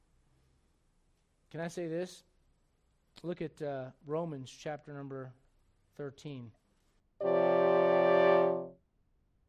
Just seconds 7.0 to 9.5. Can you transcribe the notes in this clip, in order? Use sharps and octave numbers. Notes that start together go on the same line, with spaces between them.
C3 F3 G4 C#5 D5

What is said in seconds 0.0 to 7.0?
Can I say this? Look at uh, Romans chapter number 13.